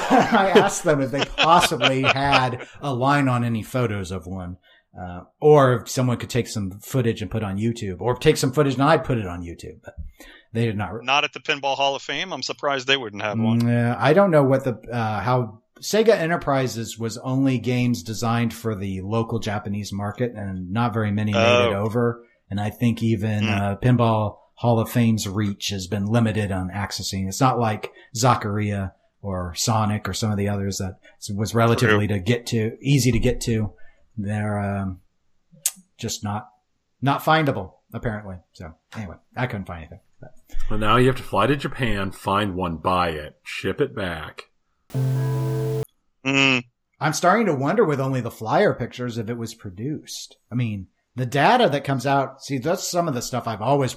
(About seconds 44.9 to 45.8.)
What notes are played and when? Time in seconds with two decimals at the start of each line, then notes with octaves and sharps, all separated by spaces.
44.94 C3 A3
45.15 E4
45.35 A2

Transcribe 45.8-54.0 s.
Mm, I'm starting to wonder with only the flyer pictures if it was produced. I mean, the data that comes out, see, that's some of the stuff I've always